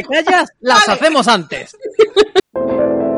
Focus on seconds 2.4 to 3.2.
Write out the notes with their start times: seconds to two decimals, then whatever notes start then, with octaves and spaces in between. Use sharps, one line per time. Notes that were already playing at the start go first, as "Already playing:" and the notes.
2.55 E2 B2 A3 C4 E4 C5
2.69 C5
2.78 D5
3.00 E5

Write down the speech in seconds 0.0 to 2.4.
callas, las Vale. hacemos antes.